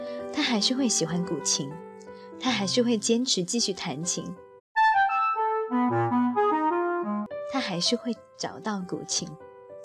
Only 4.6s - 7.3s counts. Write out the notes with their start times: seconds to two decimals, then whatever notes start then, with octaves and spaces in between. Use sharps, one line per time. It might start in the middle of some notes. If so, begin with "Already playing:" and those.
4.76 A5
4.94 G5
5.10 E6
5.36 A4
5.70 B3
5.90 A#2
6.11 B3
6.36 G#4
6.52 D#4
6.71 F4
7.03 G#3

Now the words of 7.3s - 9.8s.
她还是会找到古琴。